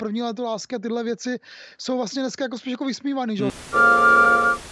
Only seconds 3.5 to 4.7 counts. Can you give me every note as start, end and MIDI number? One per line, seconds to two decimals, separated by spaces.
3.73 4.54 37
3.73 4.54 53
3.73 4.54 58
3.73 4.54 69
3.73 4.54 86
3.73 4.54 89